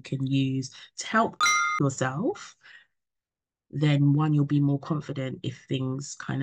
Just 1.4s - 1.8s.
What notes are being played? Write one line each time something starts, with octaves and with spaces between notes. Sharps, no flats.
D#6 F6 C7